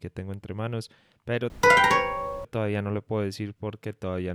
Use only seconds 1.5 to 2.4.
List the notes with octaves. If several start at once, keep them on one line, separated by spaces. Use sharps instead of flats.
B4
F5
G5
A#5
C#5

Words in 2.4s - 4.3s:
todavía no lo puedo decir porque todavía